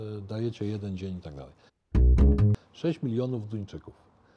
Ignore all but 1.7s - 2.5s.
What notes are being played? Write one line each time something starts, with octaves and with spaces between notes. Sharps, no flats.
B1
C#2 D3
G#2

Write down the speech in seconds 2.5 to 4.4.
6 milionów Duńczyków.